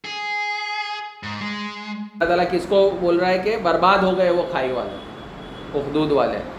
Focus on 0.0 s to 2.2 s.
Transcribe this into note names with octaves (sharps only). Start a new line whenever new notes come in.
G#4
G#2
G#3